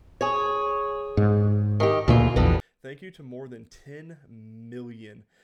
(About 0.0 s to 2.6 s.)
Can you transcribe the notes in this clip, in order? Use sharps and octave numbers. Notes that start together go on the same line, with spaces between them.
G#4 C#5
G#2
D#3 G4
D2 A#2 C#3 E3 A#3 F4
A#1 E2 D3 G3 B3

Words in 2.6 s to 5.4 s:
Thank you to more than 10 million